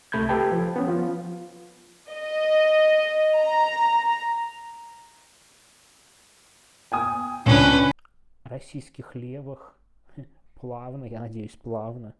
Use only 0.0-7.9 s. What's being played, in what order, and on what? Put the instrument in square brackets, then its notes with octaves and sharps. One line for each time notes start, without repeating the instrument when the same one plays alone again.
[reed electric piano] C2 C3 A3 B5 G6 G#6
G4 A4 B4 G5 A5
F3
B3 C#4
F3 F4
[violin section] D#5
A#5
[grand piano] G5 G#5 D#6
[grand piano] C#2 [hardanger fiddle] C#4 B4 [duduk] D4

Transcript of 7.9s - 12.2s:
российских левых плавно, я надеюсь, плавно,